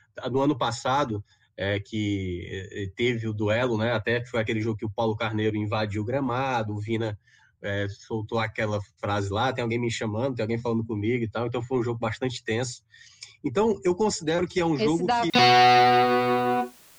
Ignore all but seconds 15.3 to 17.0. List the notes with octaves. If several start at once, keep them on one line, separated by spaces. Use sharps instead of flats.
B3 F#4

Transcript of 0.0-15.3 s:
No ano passado, é, que é, teve o duelo, né, até foi aquele jogo que o Paulo Carneiro invadiu o gramado, o Vina é, soltou aquela frase lá, tem alguém me chamando, tem alguém falando comigo e tal, então foi um jogo bastante tenso. Então, eu considero que é um Esse jogo da que...